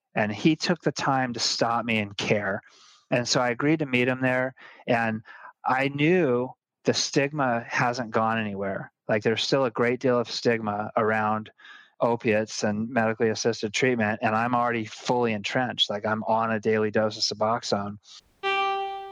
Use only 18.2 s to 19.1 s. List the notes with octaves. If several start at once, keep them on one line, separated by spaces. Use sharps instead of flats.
G4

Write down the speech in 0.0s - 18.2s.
and he took the time to stop me and care. And so I agreed to meet him there. And I knew the stigma hasn't gone anywhere. Like there's still a great deal of stigma around opiates and medically assisted treatment. And I'm already fully entrenched. Like I'm on a daily dose of Suboxone.